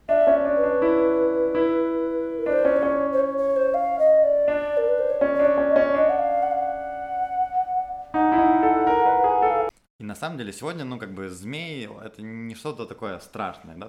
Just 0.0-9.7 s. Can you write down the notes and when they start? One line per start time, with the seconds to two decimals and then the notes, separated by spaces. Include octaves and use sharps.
0.09 D4 E5
0.27 C#4
0.45 D4
0.57 B4
0.64 D4
0.82 E4
1.55 E4
2.39 A#4
2.46 D4 B4
2.52 C5
2.65 C#4
2.77 C#5
2.83 C#4
3.13 C5
3.20 C#5
3.38 C#5
3.56 C5
3.74 F5
3.99 D#5
4.23 D5
4.48 D4
4.77 A#4
4.88 B4
4.99 C5
5.10 C#5
5.21 C#4 D5
5.35 D4 D5
5.45 C#5
5.58 C#4
5.70 D#5
5.76 C#4
5.82 D5
5.95 D4 D#5
6.09 F#5
6.19 F5
6.43 F#5
6.51 F5
6.58 F#5
8.14 D#4 F#5
8.32 E4
8.38 D#4
8.63 A4
8.87 A#4
9.06 B4
9.24 G#4
9.42 A4
9.50 F5